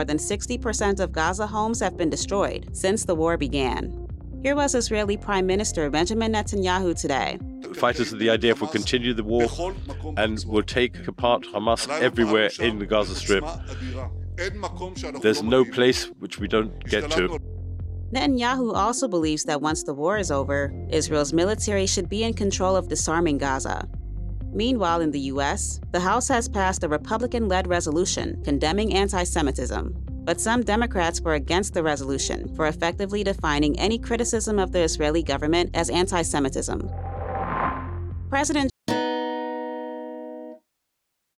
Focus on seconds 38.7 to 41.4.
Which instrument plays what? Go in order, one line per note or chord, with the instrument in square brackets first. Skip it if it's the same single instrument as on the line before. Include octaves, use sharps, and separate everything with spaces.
[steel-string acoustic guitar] B3 D#4